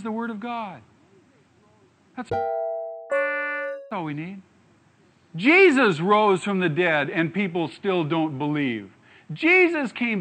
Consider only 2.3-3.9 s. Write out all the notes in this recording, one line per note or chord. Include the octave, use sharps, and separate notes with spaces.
A#4 E5 G5
D4 C#5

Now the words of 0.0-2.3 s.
the Word of God. That's